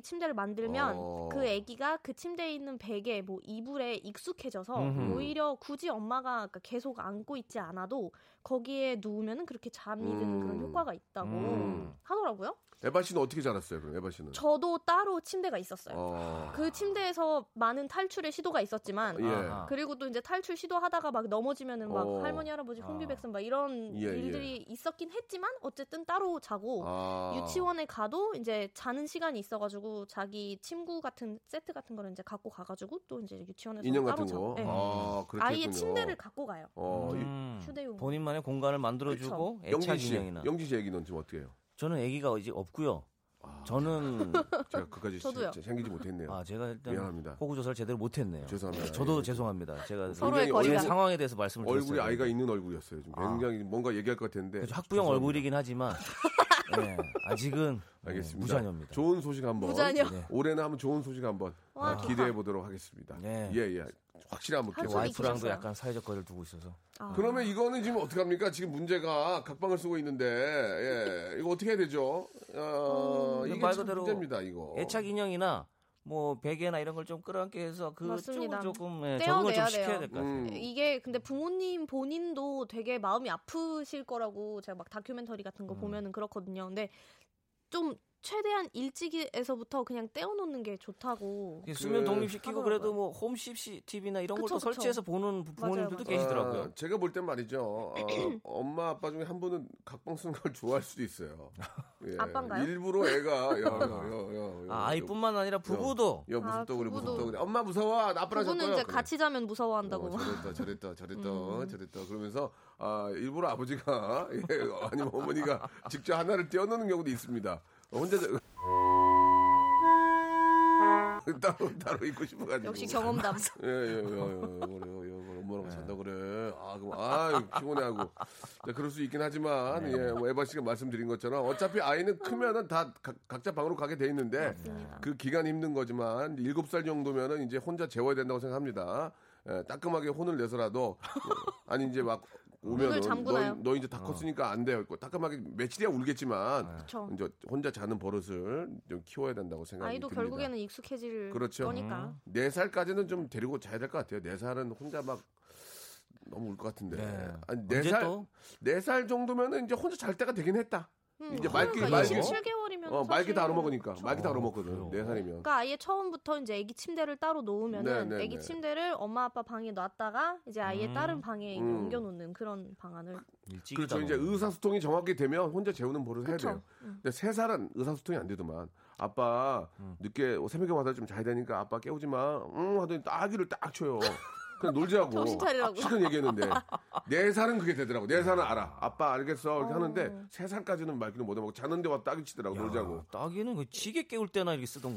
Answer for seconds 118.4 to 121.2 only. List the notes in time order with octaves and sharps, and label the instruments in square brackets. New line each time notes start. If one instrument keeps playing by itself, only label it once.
[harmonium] F#2 [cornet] B5
[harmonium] E4
[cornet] G#3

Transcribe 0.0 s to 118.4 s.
침대를 만들면 어. 그 아기가 그 침대에 있는 베개 뭐 이불에 익숙해져서 음흠. 오히려 굳이 엄마가 그러니까 계속 안고 있지 않아도 거기에 누우면은 그렇게 잠이 드는 음. 그런 효과가 있다고 음. 하더라고요. 에바 씨는 어떻게 자랐어요? 그럼 에바 씨는? 저도 따로 침대가 있었어요. 어. 그 침대에서 많은 탈출의 시도가 있었지만 예. 그리고 또 이제 탈출 시도하다가 막 넘어지면은 막 어. 할머니 할아버지 혼비백산 막 이런 예, 일들이 있었긴 했지만 어쨌든 따로 자고 아. 유치원에 가도 이제 자는 시간이 있어가지고 자기 침구 같은 세트 같은 거를 이제 갖고 가가지고 또 이제 유치원에서 인형 따로 같은 자고 거. 네. 아, 그렇겠군요. 아이의 침대를 갖고 가요. 어, 이- 음. 휴대용. 본인만의 공간을 만들어주고 애착 씨, 인형이나. 영진 씨 얘기는 지금 어떻게 해요? 저는 아기가 이제 없고요. 저는 제가 그까지 생기지 못했네요. 아 제가 일단 미안합니다. 호구 조사를 제대로 못했네요. 죄송합니다. 저도 예. 죄송합니다. 제가 서로의. 제 상황에 대해서 말씀을 얼굴이 드렸어요. 아이가 있는 얼굴이었어요. 좀 아. 굉장히 뭔가 얘기할 것. 그래서 학부형 죄송합니다. 얼굴이긴 하지만 네, 아직은 네, 알겠습니다. 무자녀입니다. 좋은 소식 한번. 무자녀. 네. 올해는 한번 좋은 소식 한번 와. 기대해 보도록 하겠습니다. 네. 예, 예. 확실히 한번 보겠습니다. 와이프랑도. 약간 사회적 거리를 두고 있어서 아. 그러면 이거는 지금 어떻게 합니까? 지금 문제가 각방을 쓰고 있는데, 예. 이거 어떻게 해야 되죠? 어, 음, 이게 말참 그대로 문제입니다, 이거. 애착 인형이나 뭐 베개나 이런 걸좀 끌어안게 해서 그쪽을. 조금 예, 적응을 좀 떼어내야 시켜야. 될것 같아요. 음. 이게 근데 부모님 본인도 되게 마음이 아프실 거라고 제가 막 다큐멘터리 같은 음. 거 보면은 그렇거든요. 근데 좀 최대한 일찍에서부터 그냥 떼어놓는 게 좋다고. 이게 수면 그- 독립시키고 하더라고요. 그래도 뭐 홈CC TV나 이런 그쵸. 설치해서 보는 부모님들도 맞아요, 계시더라고요. 아, 제가 볼땐 말이죠. 어, 엄마 아빠 중에 한 분은 각방 쓰는 걸 좋아할 수도 있어요. 예. 아빠인가요? 일부러 애가 야, 야, 야, 야, 야, 아, 아이뿐만 아니라 부부도 야, 무섭다 아, 그래 부부도. 무섭다 그래. 엄마 무서워. 나 아빠랑 잘 부부는. 이제 그래. 같이 자면 무서워한다고. 어, 저랬다 저랬다 저랬다 음. 저랬다 그러면서 아 일부러 아버지가 예, 아니면 어머니가 직접 하나를 떼어놓는 경우도 있습니다. 혼자